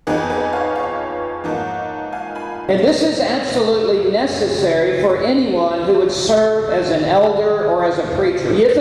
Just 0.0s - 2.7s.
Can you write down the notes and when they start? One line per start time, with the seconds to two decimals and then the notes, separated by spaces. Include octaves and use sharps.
0.07 F2 F3 B3 D#4 G#4 B4
0.30 G#4 B4
0.53 C#5 F5
0.76 C#5 F5
1.44 G#2 F3 A#3 D#4
2.13 F5 G#5
2.35 G#5 B5